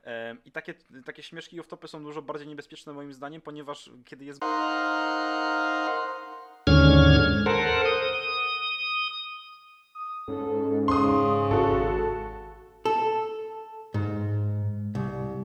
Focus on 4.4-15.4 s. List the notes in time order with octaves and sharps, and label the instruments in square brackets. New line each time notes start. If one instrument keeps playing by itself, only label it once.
[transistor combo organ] D#4 A#4 C5 F5 F#5 C6
[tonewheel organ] D#2 G#2 D3 C#4 F6 G#6
A4 A#4 C5 F#5
D#6
[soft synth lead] D#6
[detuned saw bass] G#2 [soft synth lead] C#4 [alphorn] A4
[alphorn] C#3 [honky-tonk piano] C6 D#6
[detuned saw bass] G#1 [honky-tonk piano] F#4 A4 [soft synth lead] A5
[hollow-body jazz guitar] A4
G#2
C2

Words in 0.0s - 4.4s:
I takie, takie śmieszki i off-topy są dużo bardziej niebezpieczne moim zdaniem, ponieważ kiedy jest